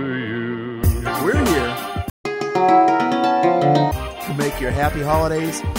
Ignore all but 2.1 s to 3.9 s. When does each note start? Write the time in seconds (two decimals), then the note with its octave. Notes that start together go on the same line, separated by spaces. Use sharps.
2.25 G#4
2.41 G#4
2.55 F#3
2.68 E4
2.88 A#4
3.00 B3
3.12 C#4
3.24 A5
3.43 F3
3.61 D3
3.75 D#4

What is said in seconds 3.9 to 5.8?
to make your happy holidays